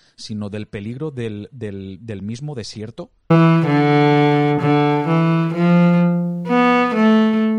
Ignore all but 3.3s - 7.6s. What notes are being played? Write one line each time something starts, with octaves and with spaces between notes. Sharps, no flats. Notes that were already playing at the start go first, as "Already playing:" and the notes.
Already playing: E3
D3
D3
E3
F3
B3
A3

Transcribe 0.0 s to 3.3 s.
sino del peligro del, del, del mismo desierto,